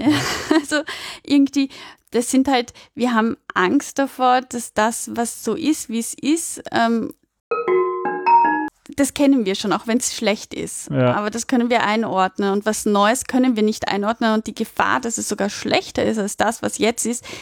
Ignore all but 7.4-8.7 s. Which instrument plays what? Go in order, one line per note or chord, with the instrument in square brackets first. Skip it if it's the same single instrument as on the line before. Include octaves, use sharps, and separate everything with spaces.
[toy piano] A#4
F#4
D4
A#5
D#4